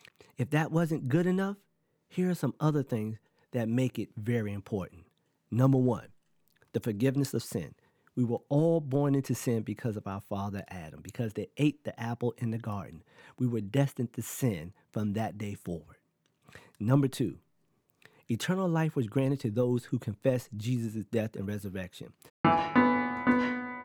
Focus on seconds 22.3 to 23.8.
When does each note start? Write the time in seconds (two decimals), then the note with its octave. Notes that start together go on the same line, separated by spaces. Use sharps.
22.44 E3
22.75 B3
23.27 B3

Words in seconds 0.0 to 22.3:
If that wasn't good enough, here are some other things that make it very important. Number one, the forgiveness of sin. We were all born into sin because of our father Adam, because they ate the apple in the garden. We were destined to sin from that day forward. Number two, eternal life was granted to those who confess Jesus' death and resurrection.